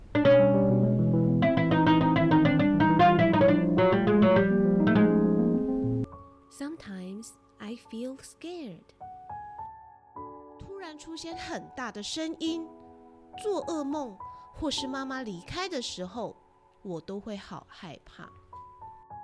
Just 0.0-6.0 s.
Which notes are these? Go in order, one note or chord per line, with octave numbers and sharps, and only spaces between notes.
D4
B2 C#4
G3
G3
B2
G#3
E3
E3
B3
C4 E4
E3 E4
E3 D#4
E3 D#4
C4 D#4
D#3 E4
D#3 D#4
C4 D4
G3 D4
E3
D#4
E3
G3 F4
F3 E4
D#4 E4
C#4
F3 D4
F3
F#3 F4
G3 A3
G#3 F4
F#3 A3
F3 G3
A#3
F3
D#4
A3
F3 G#3
C#4
F3
A#3
C4
C4
A#2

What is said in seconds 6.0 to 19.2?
，Sometimes I feel scared。突然出现很大的声音，做噩梦，或是妈妈离开的时候。我都会好害怕。